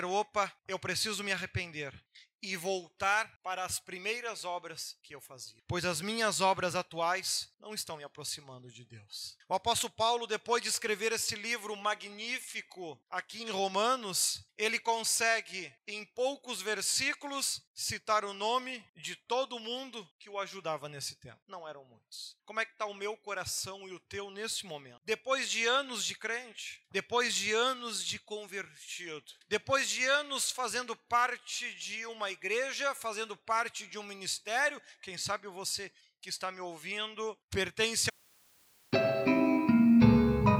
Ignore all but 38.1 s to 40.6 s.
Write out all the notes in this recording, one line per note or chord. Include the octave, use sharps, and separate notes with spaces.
G4 C#5 E5
C4 D#4 E4
A#3
C#2 A#2 G#3 G#4 A4 B4
F#2 D#5 B5